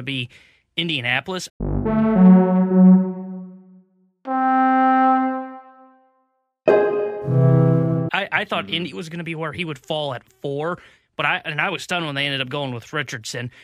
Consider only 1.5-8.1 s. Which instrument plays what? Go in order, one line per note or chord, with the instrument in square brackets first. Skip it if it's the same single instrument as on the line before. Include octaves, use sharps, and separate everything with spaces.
[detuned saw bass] G1
A3
F#3
F#3
[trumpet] C4
[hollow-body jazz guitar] G#4 C5 D#5
[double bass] C3 E3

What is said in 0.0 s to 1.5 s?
to be Indianapolis.